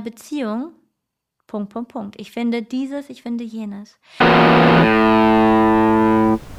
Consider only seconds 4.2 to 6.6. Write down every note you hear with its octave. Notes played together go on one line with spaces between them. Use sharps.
E3 A#3 B3 C#4 F4 F#4
A2